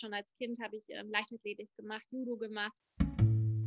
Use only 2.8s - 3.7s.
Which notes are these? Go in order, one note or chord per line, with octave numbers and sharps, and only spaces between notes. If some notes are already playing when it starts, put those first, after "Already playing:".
C#4
A2